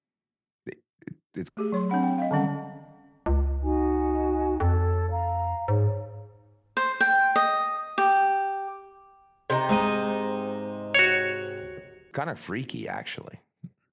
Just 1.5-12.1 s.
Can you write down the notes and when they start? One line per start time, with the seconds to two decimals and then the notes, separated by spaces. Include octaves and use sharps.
1.57 A3 G4 G#4
1.72 F#3 C#5 C6
1.90 C4 D4 F#5 B5
2.03 G5
2.18 D#5 F5
2.31 D3 D#3 G3 C#4 F#5
3.26 C#2
3.62 D#4 F#4 G#5
4.60 F2 A4 C#5
5.10 F5 A#5
5.68 G#2 G#4 C#5
6.77 C5
7.01 G5
7.36 D#5
7.98 G4
9.50 C3 D#4
9.69 G#2 D#5
10.94 F#4 C#5